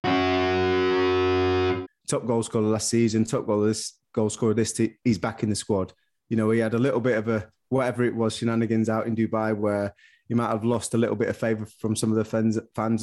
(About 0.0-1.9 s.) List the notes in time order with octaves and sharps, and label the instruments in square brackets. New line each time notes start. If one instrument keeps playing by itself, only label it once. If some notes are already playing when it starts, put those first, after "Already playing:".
[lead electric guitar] C#4 F#4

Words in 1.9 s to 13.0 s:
top goal scorer last season, top goal this goal scorer this team, he's back in the squad. You know, he had a little bit of a whatever it was shenanigans out in Dubai where he might have lost a little bit of favour from some of the fans, fans